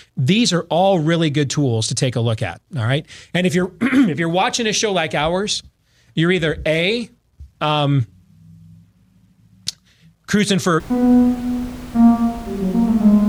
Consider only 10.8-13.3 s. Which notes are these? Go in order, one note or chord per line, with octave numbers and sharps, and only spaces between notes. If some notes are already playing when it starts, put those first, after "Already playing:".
B3
A#3
G3
F#3
A#3
A3
G#3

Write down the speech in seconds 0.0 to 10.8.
These are all really good tools to take a look at. All right. And if you're, if you're watching a show like ours, you're either A, um, cruising for